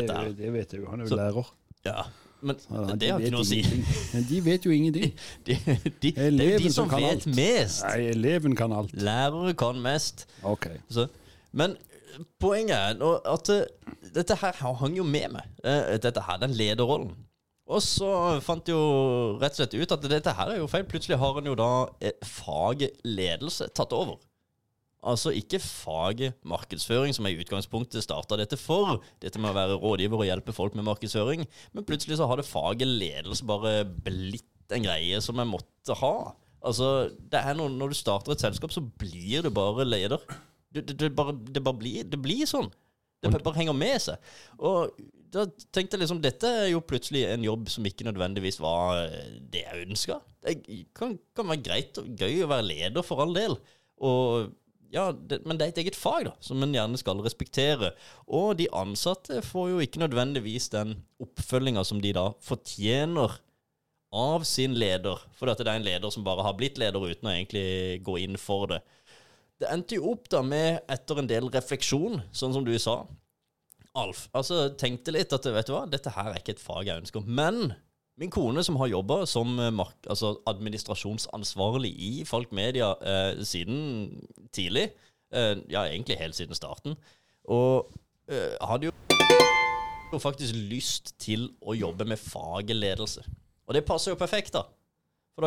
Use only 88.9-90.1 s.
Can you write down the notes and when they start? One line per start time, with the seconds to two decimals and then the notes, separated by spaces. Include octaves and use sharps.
89.10 D6
89.20 A5
89.30 B4
89.40 C6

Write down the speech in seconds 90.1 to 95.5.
jo faktisk lyst til å jobbe med fagledelse. Og det passer jo perfekt, da. For